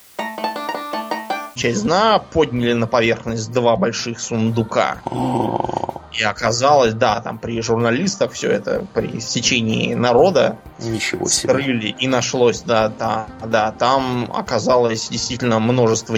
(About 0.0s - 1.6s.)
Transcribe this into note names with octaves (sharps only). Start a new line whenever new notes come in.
A3 A#5
A3
A5
D4
A#5
D4
A3 A5
A3 A#5
D4 G5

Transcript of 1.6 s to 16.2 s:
часть дна, подняли на поверхность два больших сундука. И оказалось, да, там при журналистах все это при стечении народа Ничего себе. скрыли и нашлось, да, да, да, там оказалось действительно множество